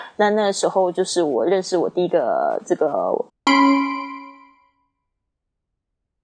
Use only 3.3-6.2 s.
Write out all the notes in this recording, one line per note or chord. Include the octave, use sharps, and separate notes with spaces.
C#4 B5 C6 D7